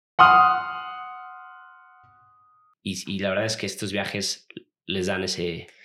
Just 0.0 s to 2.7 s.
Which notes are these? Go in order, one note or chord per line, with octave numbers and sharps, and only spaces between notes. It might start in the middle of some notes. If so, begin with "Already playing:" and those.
F#5 C6 D#6 F6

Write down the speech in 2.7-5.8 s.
Y, y la verdad es que estos viajes les dan ese.